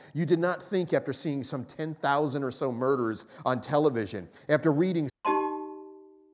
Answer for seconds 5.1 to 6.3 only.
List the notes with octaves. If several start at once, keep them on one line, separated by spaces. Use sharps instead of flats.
D#4 G4 D#5 A5 C6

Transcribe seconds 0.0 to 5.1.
You did not think, after seeing some 10,000 or so murders on television, after reading